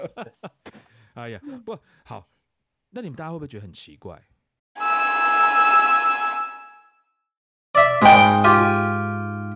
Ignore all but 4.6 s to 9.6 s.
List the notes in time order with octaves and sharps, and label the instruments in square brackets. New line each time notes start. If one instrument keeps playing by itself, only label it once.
[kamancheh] G#5 E6
[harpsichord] D5 E5
[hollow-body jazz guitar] G#2 G5 [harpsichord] G#3
[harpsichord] F4 G4 G#5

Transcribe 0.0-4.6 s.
哎呀，不好，那你们大家会不会觉得很奇怪？